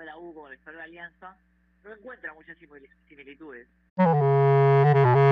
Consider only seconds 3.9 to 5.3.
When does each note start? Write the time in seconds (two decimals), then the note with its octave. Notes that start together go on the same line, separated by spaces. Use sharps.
3.99 F#3
4.06 E3
4.14 D3
4.21 C#3
4.84 D3
4.94 C#3
5.04 B2
5.15 C#3